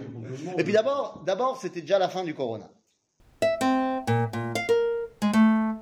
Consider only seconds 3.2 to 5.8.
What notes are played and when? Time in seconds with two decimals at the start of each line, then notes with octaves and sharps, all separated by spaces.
3.42 E5
3.61 C4
4.07 A#2
4.33 A#2
4.55 F5
4.69 A#4
5.22 G#3
5.33 A3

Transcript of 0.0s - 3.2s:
Et puis d'abord, d'abord, c'était déjà la fin du corona.